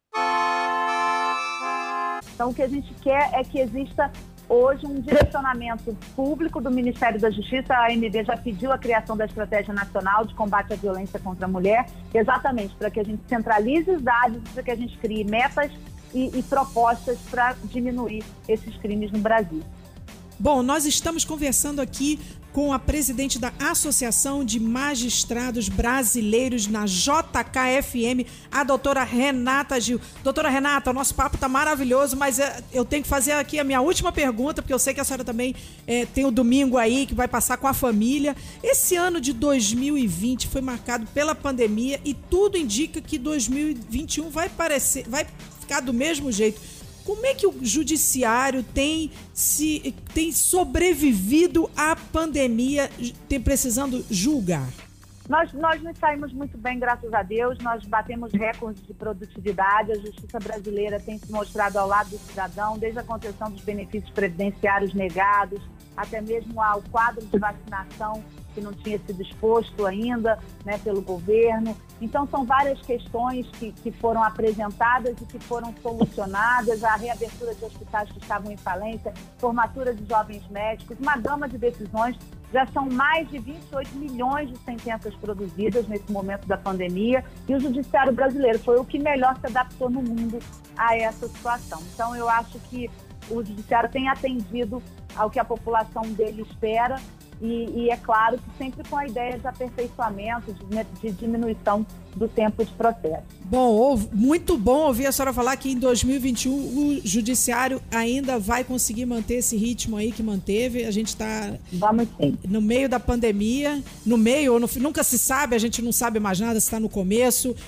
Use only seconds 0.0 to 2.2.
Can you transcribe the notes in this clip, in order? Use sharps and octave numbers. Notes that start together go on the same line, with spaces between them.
C4 F4 A4 C#6 D#6
D6 E6
C4 F4 G#4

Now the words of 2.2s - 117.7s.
Então, o que a gente quer é que exista hoje um direcionamento público do Ministério da Justiça. A AMB já pediu a criação da Estratégia Nacional de Combate à Violência contra a Mulher, exatamente para que a gente centralize os dados, para que a gente crie metas e, e propostas para diminuir esses crimes no Brasil. Bom, nós estamos conversando aqui com a presidente da Associação de Magistrados Brasileiros na JKFM, a doutora Renata Gil. Doutora Renata, o nosso papo está maravilhoso, mas é, eu tenho que fazer aqui a minha última pergunta, porque eu sei que a senhora também é, tem o domingo aí que vai passar com a família. Esse ano de 2020 foi marcado pela pandemia e tudo indica que 2021 vai parecer, vai ficar do mesmo jeito. Como é que o judiciário tem se tem sobrevivido à pandemia, tem precisando julgar? Nós, nós nos saímos muito bem, graças a Deus. Nós batemos recordes de produtividade. A justiça brasileira tem se mostrado ao lado do cidadão, desde a concessão dos benefícios previdenciários negados, até mesmo ao quadro de vacinação que não tinha sido exposto ainda né, pelo governo. Então, são várias questões que, que foram apresentadas e que foram solucionadas, a reabertura de hospitais que estavam em falência, formatura de jovens médicos, uma gama de decisões. Já são mais de 28 milhões de sentenças produzidas nesse momento da pandemia e o judiciário brasileiro foi o que melhor se adaptou no mundo a essa situação. Então, eu acho que o judiciário tem atendido ao que a população dele espera. E, e, é claro que sempre com a ideia de aperfeiçoamento, de, de diminuição do tempo de processo. Bom, muito bom ouvir a senhora falar que em 2021 o judiciário ainda vai conseguir manter esse ritmo aí que manteve. A gente está no meio da pandemia, no meio, no, nunca se sabe, a gente não sabe mais nada se está no começo.